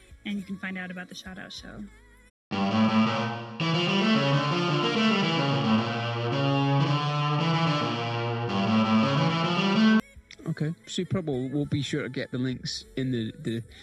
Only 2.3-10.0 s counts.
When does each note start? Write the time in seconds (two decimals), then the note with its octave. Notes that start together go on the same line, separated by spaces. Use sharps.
2.52 G2
2.71 A2
2.89 A2
3.06 A#2
3.61 E3
3.74 F3
3.88 G3
4.01 A3
4.14 C#3
4.33 D3
4.51 F3
4.69 D3
4.83 A#3
4.96 A3
5.11 G3
5.23 E3
5.37 C#3
5.51 A#2
5.64 A2
5.78 A#2
6.32 C#3
6.80 E3
6.86 D3
7.40 E3
7.54 E3
7.67 D3
7.81 A#2
8.49 G2
8.67 A2
8.85 A2
9.03 C#3
9.17 E3
9.30 E3
9.44 F3
9.57 G3
9.75 A3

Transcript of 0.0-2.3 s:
and you can find out about the shout out show.